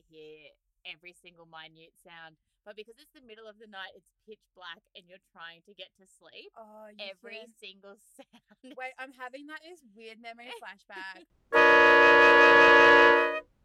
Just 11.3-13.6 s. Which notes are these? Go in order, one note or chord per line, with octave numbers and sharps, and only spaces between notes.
D4 F4 A#4 B4 C#5 D#5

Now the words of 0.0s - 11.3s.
hear every single minute sound, but because it's the middle of the night, it's pitch black, and you're trying to get to sleep. Oh, Every can- single sound. Wait, I'm having like this weird memory flashback